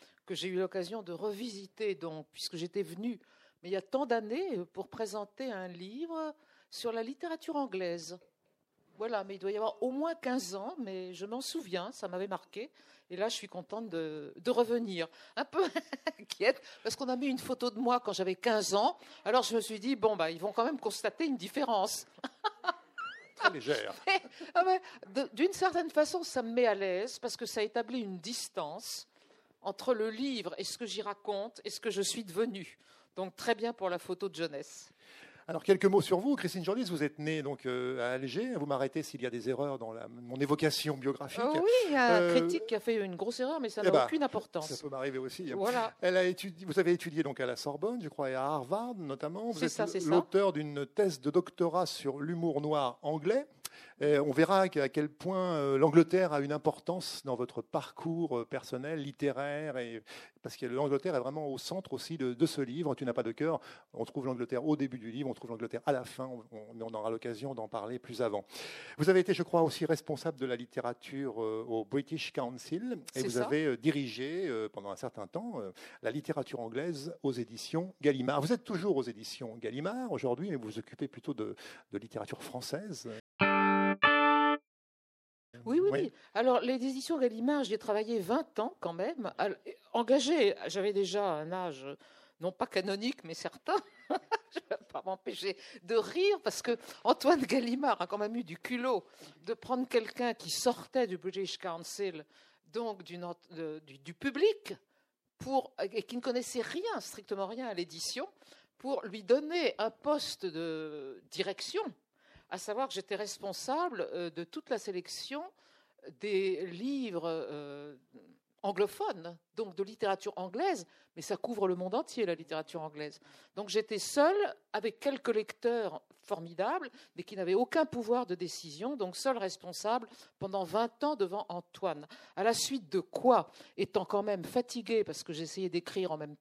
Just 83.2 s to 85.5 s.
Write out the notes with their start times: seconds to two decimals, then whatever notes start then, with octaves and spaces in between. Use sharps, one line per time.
83.41 G3 D4 A4
84.04 D4 A4 D5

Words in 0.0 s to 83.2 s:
que j'ai eu l'occasion de revisiter, donc, puisque j'étais venue, mais il y a tant d'années, pour présenter un livre sur la littérature anglaise. Voilà, mais il doit y avoir au moins 15 ans, mais je m'en souviens, ça m'avait marqué. Et là, je suis contente de, revenir. Un peu inquiète, parce qu'on a mis une photo de moi quand j'avais 15 ans. Alors je me suis dit, bon, bah, ils vont quand même constater une différence. Très légère. Ah d'une certaine façon, ça me met à l'aise, parce que ça établit une distance entre le livre et ce que j'y raconte et ce que je suis devenue. Donc très bien pour la photo de jeunesse. Alors, quelques mots sur vous. Christine Jordis, vous êtes née donc, euh, à Alger. Vous m'arrêtez s'il y a des erreurs dans mon évocation biographique. Oh oui, il y a un euh, critique qui a fait une grosse erreur, mais ça eh n'a ben, aucune importance. Ça peut m'arriver aussi. Voilà. Elle a étudié, vous avez étudié donc à la Sorbonne, je crois, et à Harvard notamment. Vous êtes l'auteur d'une thèse de doctorat sur l'humour noir anglais on verra à quel point euh, l'Angleterre a une importance dans votre parcours euh, personnel, littéraire, et, parce que l'Angleterre est vraiment au centre aussi de, ce livre. Tu n'as pas de cœur. On trouve l'Angleterre au début du livre, on trouve l'Angleterre à la fin. On, on aura l'occasion d'en parler plus avant. Vous avez été, je crois, aussi responsable de la littérature euh, au British Council, et vous avez dirigé pendant un certain temps la littérature anglaise aux éditions Gallimard. Vous êtes toujours aux éditions Gallimard aujourd'hui, mais vous vous occupez plutôt de, littérature française.